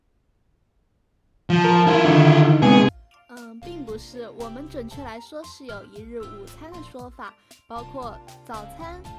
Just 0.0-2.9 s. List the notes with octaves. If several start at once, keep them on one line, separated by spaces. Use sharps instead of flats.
F3
A#4
E4 F4
D3 D#3 D#4
C3 G#3 B3 G#4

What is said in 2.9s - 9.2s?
嗯，并不是，我们准确来说是有一日午餐的说法，包括早餐、